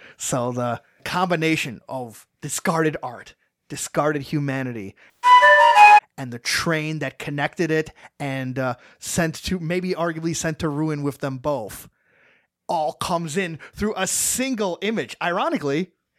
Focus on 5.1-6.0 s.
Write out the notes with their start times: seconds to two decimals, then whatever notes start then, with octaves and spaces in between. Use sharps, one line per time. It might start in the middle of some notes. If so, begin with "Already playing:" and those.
5.24 B5
5.42 D5
5.58 A#5
5.75 G#5